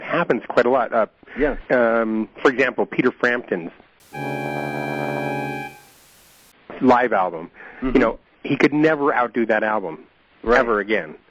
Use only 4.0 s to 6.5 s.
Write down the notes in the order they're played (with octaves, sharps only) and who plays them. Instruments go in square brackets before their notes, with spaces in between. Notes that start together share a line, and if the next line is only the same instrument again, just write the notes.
[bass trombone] D2 [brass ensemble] C#3 [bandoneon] G5 G#5